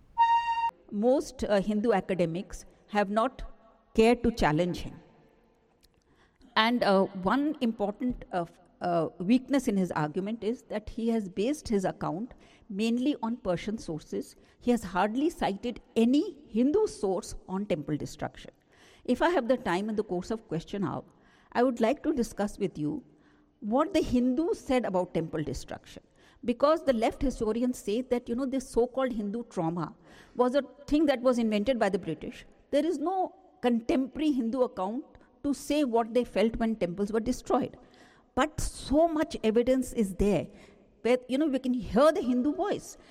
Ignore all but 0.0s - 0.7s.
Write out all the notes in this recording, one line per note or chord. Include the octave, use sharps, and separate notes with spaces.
A#5